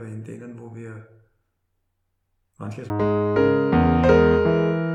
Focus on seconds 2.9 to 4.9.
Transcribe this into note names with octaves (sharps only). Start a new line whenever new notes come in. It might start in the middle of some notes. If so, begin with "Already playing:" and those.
Already playing: G#2
G#3
C#3 A#4
E2
C5
G#3 A#4
E3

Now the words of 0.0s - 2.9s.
in denen, wo wir manches